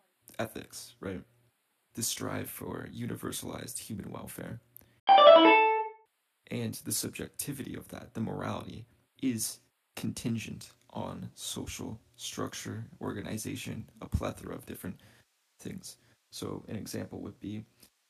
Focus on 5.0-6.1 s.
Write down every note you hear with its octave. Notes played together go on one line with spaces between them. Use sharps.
G5
D5
E5
E4
A4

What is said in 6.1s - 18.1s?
and the subjectivity of that, the morality, is contingent on social structure, organization, a plethora of different things. So, an example would be